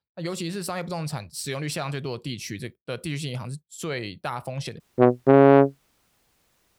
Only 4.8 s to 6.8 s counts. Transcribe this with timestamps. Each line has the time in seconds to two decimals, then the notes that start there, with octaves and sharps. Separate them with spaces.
4.99 B2
5.27 C#3